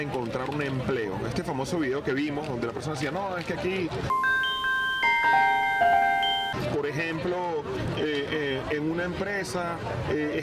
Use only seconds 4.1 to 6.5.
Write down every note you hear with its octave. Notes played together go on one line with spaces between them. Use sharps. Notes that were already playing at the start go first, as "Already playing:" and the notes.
Already playing: C6
G6
G7
G6
G6
A#5 C7
A#5 G6
G5
C7
C7
F5 G6
G5
G6
G7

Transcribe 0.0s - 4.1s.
encontrar un empleo. Este famoso video que vimos donde la persona decía, no, es que aquí,